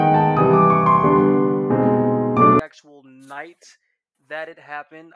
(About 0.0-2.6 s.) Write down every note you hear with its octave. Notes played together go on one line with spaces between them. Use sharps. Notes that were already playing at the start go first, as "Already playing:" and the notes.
Already playing: D#3 G#3 B3 D#4 F#5 G5
A5
C3 E3 G3 D#6
D6
C#6
C6
D3 G3 B3 D4
B2 G#3 C4 D#4
B2 F#3 A3 D4 D6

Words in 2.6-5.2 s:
actual night that it happened,